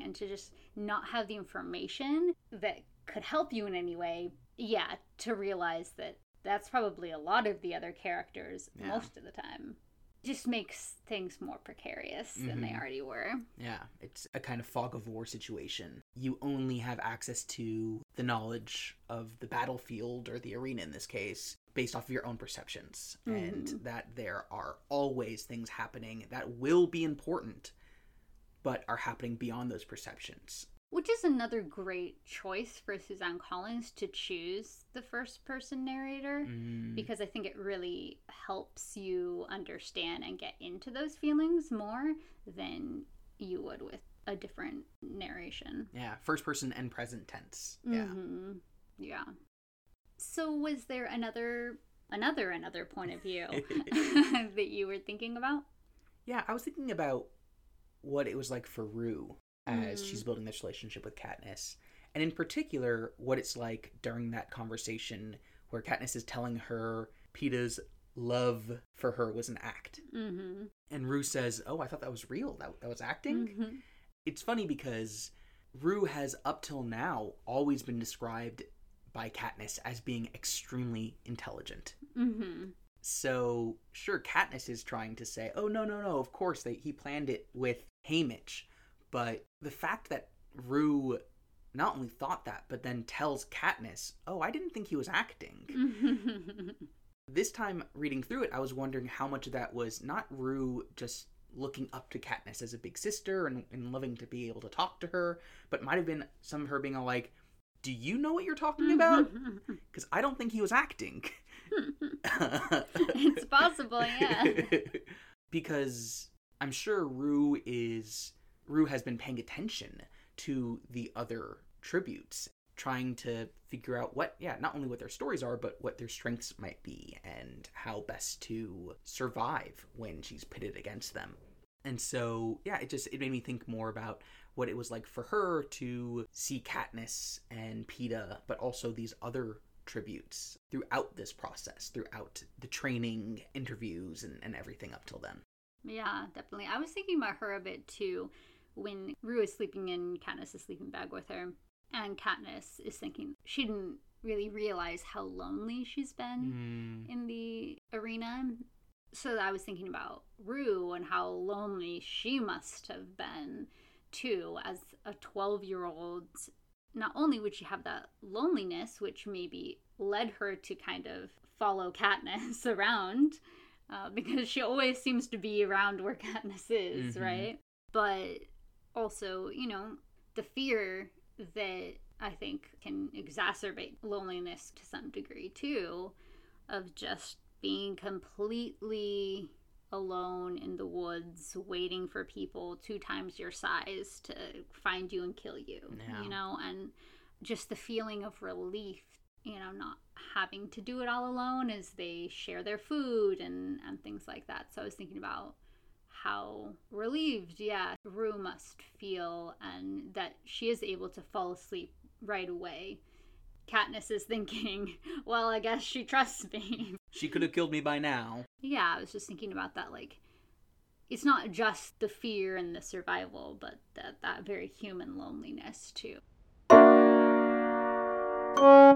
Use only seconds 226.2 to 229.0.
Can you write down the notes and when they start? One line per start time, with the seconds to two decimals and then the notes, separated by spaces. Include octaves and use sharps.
226.70 A#3 D4 F#4 E5 C6
228.57 C#4 C#6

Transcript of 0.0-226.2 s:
And to just not have the information that could help you in any way. Yeah, to realize that that's probably a lot of the other characters Yeah. most of the time. Just makes things more precarious than they mm-hmm. already were. Yeah, it's a kind of fog of war situation. You only have access to the knowledge of the battlefield or the arena in this case based off of your own perceptions, and mm-hmm. that there are always things happening that will be important but are happening beyond those perceptions. Which is another great choice for Suzanne Collins to choose the first person narrator Mm. because I think it really helps you understand and get into those feelings more than you would with a different narration. Yeah, first person and present tense. Yeah. Mhm. Yeah. So was there another another another point of view that you were thinking about? Yeah, I was thinking about what it was like for Rue as Mm. she's building this relationship with Katniss, and in particular, what it's like during that conversation where Katniss is telling her Peeta's love for her was an act, Mhm. and Rue says, "Oh, I thought that was real. That that was acting." Mhm. It's funny because Rue has up till now always been described by Katniss as being extremely intelligent. Mhm. So sure, Katniss is trying to say, "Oh no, no, no! Of course, they, he planned it with Haymitch," but the fact that Rue not only thought that, but then tells Katniss, "Oh, I didn't think he was acting." This time reading through it, I was wondering how much of that was not Rue just looking up to Katniss as a big sister and, and loving to be able to talk to her, but might have been some of her being all like, "Do you know what you're talking about?" Because I don't think he was acting. it's possible, yeah. because I'm sure Rue is Rue has been paying attention to the other tributes, trying to figure out what yeah, not only what their stories are, but what their strengths might be and how best to survive when she's pitted against them. And so, yeah, it just it made me think more about what it was like for her to see Katniss and Peeta, but also these other tributes throughout this process, throughout the training, interviews, and, and everything up till then. Yeah, definitely. I was thinking about her a bit too when Rue is sleeping in Katniss' sleeping bag with her. And Katniss is thinking she didn't really realize how lonely she's been in the arena. So I was thinking about Rue and how lonely she must have been too as a 12 year old. Not only would she have that loneliness, which maybe led her to kind of follow Katniss around, uh, because she always seems to be around where Katniss is, Mhm. right? But also, you know, the fear that I think can exacerbate loneliness to some degree too, of just being completely alone in the woods, waiting for people two times your size to find you and kill you, Yeah. you know, and just the feeling of relief, you know, not having to do it all alone as they share their food and, and things like that. So I was thinking about how relieved, yeah, Rue must feel and that she is able to fall asleep right away. Katniss is thinking, well, I guess she trusts me. She could have killed me by now. yeah, I was just thinking about that. Like, it's not just the fear and the survival, but that, that very human loneliness too